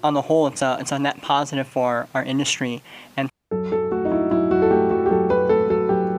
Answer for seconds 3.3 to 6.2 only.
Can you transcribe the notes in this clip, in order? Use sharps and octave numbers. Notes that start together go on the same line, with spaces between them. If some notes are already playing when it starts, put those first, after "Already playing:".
F#2 A4
F#2 A4
A3 F#4
D#4
F#3 E4
F#2 E4
F#2 F#4
A4
A3 G4
F#3 F#4
G4
F#2 A4
F#2 B4
A3 A4
F#3 A4
F#2 G4